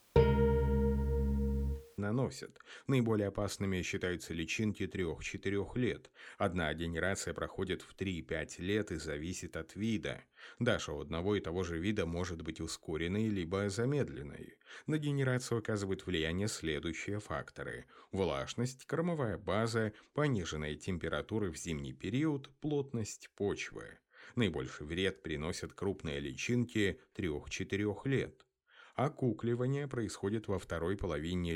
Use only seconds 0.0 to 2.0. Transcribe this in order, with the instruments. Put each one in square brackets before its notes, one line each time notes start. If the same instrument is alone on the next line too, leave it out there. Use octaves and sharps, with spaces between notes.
[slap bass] C#2 C3 G#3 [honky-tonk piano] A#4